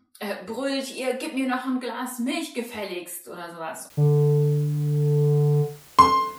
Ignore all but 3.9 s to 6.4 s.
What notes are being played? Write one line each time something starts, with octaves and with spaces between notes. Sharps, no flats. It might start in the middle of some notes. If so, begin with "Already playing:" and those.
D3
C6